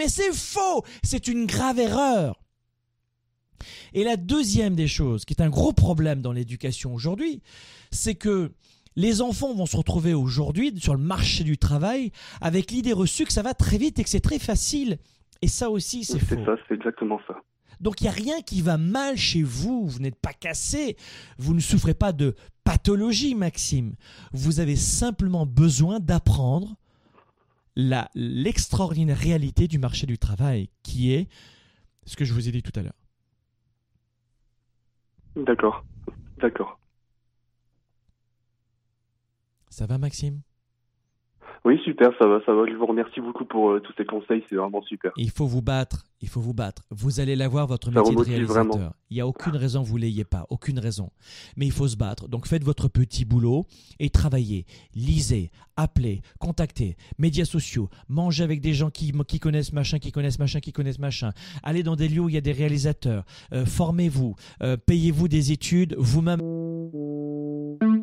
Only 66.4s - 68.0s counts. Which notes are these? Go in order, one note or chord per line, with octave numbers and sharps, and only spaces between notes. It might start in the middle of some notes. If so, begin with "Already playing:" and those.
Already playing: E3
D3
A3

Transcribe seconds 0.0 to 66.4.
mais c'est faux C'est une grave erreur. Et la deuxième des choses, qui est un gros problème dans l'éducation aujourd'hui, c'est que les enfants vont se retrouver aujourd'hui sur le marché du travail avec l'idée reçue que ça va très vite et que c'est très facile. Et ça aussi, c'est faux. C'est ça, c'est exactement ça. Donc il n'y a rien qui va mal chez vous, vous n'êtes pas cassé, vous ne souffrez pas de pathologie, Maxime. Vous avez simplement besoin d'apprendre l'extraordinaire réalité du marché du travail, qui est ce que je vous ai dit tout à l'heure. D'accord, d'accord. Ça va, Maxime? Oui, super, ça va, ça va. Je vous remercie beaucoup pour euh, tous ces conseils, c'est vraiment super. Il faut vous battre il faut vous battre. Vous allez l'avoir, votre métier de réalisateur. Il n'y a aucune raison que vous l'ayez pas, aucune raison. Mais il faut se battre. Donc faites votre petit boulot et travaillez. Lisez, appelez, contactez, médias sociaux, mangez avec des gens qui, qui connaissent machin, qui connaissent machin, qui connaissent machin. Allez dans des lieux où il y a des réalisateurs. Euh, formez-vous, euh, payez-vous des études vous-même